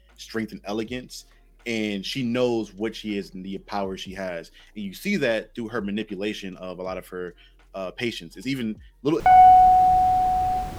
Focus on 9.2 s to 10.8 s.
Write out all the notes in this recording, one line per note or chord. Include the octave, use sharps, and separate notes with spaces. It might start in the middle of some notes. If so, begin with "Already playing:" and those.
F#5